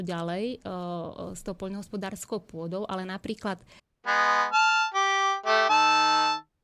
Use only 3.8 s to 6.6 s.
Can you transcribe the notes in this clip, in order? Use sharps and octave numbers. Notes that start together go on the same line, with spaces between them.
G#3 B3
A5 F6
G4
A3 G4
D#3 A5 E6